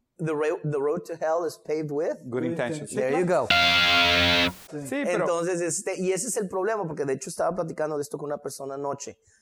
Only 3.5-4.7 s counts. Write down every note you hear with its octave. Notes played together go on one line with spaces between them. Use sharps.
F2 F5